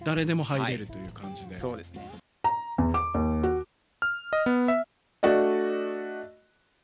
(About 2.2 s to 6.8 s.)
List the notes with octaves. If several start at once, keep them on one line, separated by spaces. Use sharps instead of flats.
A#5
E2
D6
D#2
F#4
F6
D#5
B3
E5
A3 D4 F#4 D5 D#5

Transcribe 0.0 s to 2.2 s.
誰でも入れるという感じで、そうですね。